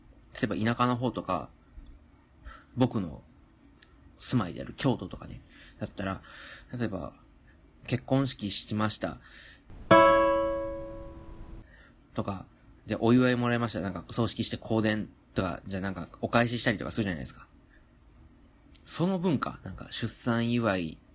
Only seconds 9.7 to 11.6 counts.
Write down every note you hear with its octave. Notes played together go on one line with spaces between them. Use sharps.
E4 C#5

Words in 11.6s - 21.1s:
とか、で、お祝いもらいました。なんか、葬式して香典とか、じゃあなんか、お返ししたりとかするじゃないですか。その文化、なんか、出産祝い